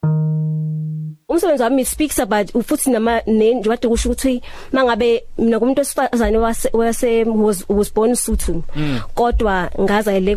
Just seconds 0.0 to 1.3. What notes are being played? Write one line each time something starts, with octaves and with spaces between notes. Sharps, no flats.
D#3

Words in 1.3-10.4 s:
umsebenzi wami speaks about futhi nama njengoba kusho ukuthi mangabe mina kumuntu wesifazane wase was was born Sotho mm. kodwa ngazayele